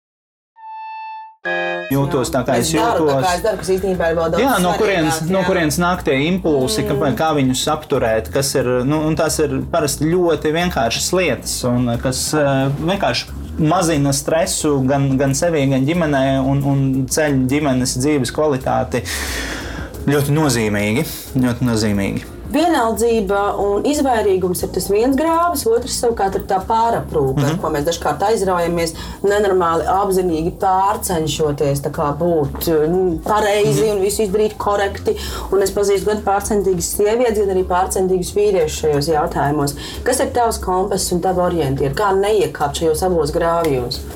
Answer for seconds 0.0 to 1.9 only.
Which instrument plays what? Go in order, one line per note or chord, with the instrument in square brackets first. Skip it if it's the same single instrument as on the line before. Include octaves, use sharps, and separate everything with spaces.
[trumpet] A5
[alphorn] F3 [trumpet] G4 [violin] D#5 [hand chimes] G#6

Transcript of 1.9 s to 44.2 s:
jūtos tā, kā es, es jūtos. Daru, tā kā es daru, kas īstenībā ir vēl daudz. Jā, no kurienes, no kurienes nāk tie impulsi, mm. kā, kā viņus apturēt, kas ir, nu, un tās ir parasti ļoti vienkāršas lietas, un kas uh, vienkārši mazina stresu gan, gan sevī, gan ģimenē, un, un ceļ ģimenes dzīves kvalitāti ļoti nozīmīgi. Ļoti nozīmīgi. Vienaldzība un izvairīgums ir tas viens grāvis, otrs savukārt ir tā pāraprūpe, mm -hmm. ko mēs dažkārt aizraujamies, nenormāli apzinīgi pārcenšoties būt nu, pareizi mm -hmm. un visu izdarīt korekti. Un es pazīstu gan pārcentīgas sievietes, gan arī pārcentīgus vīriešus šajos jautājumos. Kas ir tavs kompass un tava orientieri? Kā neiekāpt šajos abos grāvjos?